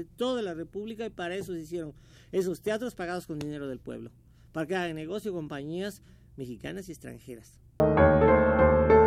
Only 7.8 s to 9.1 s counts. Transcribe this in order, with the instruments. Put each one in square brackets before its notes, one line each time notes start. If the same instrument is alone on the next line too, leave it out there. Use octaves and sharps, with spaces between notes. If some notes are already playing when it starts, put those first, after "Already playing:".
Already playing: [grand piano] D#2 D#3 A3 D#5
D#2 C#5
A4
D#3 A3 C5
D#2 C5
A3 A4